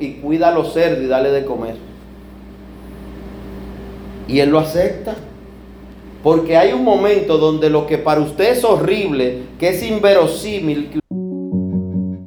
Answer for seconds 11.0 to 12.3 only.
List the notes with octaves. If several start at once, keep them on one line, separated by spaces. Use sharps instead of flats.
F#3
C#4
F#2
F#2
F#2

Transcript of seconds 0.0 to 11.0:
y cuida a los cerdos y dale de comer. Y él lo acepta. Porque hay un momento donde lo que para usted es horrible, que es inverosímil, que